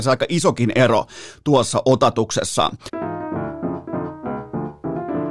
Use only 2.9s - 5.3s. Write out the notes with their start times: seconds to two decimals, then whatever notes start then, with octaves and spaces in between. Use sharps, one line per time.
2.93 E4
3.01 G#2 E3 D#4 F4
3.20 D#4
3.32 D2 D3 F3 D4 E4
3.63 F2 C#3 F3
3.87 E4
3.93 F2 D3 F3 D#4
4.23 C#2 B2
4.53 D2 D3 F3
4.84 D#2 C#3 E3 E4
4.96 F4
5.08 D4 E4
5.14 D3 F3